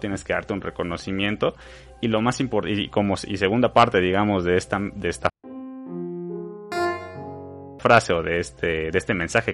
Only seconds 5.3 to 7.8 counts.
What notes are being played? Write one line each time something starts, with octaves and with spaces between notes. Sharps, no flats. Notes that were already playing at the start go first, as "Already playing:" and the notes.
C4
F3
G#3
F#2 F4
C#3